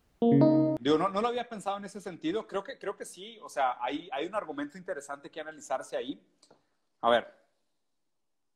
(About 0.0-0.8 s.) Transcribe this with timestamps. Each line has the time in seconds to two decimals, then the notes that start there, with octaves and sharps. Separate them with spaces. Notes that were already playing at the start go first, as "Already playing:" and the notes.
0.22 A#3
0.32 C#3
0.41 D#4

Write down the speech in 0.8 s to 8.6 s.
Digo, no, no, lo había pensado en ese sentido. Creo que, creo que sí. O sea, hay, hay un argumento interesante que analizarse ahí. A ver.